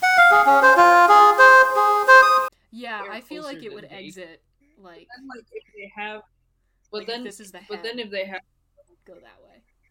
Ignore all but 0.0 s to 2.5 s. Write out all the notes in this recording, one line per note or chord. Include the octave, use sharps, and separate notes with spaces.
F#5
F5
G#4
C#4
C5
F4
G#4
C5
G#4
C5
D#6